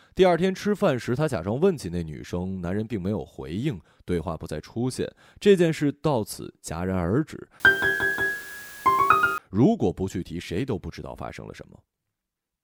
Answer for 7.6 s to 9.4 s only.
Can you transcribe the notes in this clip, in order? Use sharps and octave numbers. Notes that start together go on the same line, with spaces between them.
G6
G#6
G#6
G#6
C6
C#6
D#6
F6